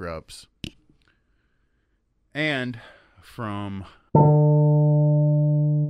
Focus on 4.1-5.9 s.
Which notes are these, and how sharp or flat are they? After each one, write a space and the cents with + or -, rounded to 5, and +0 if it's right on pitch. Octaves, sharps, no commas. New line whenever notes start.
D3 +30